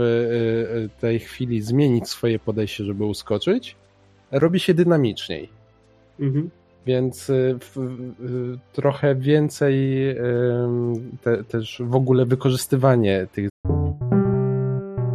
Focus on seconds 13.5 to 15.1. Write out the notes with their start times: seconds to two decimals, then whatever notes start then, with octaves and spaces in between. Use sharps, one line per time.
13.65 F#2
13.69 F2 D3
14.01 B2
14.12 G3
14.25 B2
14.33 C3
14.97 B2